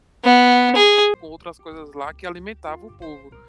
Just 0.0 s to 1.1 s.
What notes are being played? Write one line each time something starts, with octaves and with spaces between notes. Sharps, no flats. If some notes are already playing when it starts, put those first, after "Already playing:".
B3
G#4